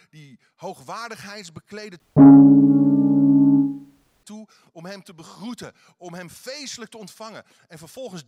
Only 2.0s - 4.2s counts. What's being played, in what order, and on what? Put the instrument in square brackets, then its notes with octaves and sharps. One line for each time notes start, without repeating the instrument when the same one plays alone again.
[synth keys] D3 G#3 C#4 D4